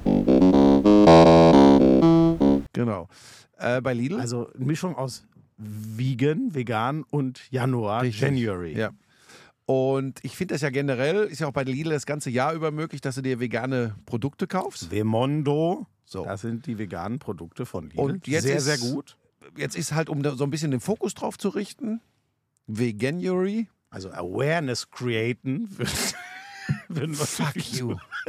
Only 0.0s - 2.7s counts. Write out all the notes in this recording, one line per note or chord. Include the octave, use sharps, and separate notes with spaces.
G1
C2
F#2
C#2
G#2
E2
E2
C#2
C2
E3
C#2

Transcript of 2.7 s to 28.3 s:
Genau. Äh, bei Lidl? Also eine Mischung aus Vegan, Vegan und Januar, Richtig. January. Ja. Und ich finde das ja generell, ist ja auch bei Lidl das ganze Jahr über möglich, dass du dir vegane Produkte kaufst. Vemondo, So. das sind die veganen Produkte von Lidl. Und jetzt sehr, ist- sehr gut. Jetzt ist halt, um so ein bisschen den Fokus drauf zu richten, Veganuary. Also Awareness createn. Fuck you.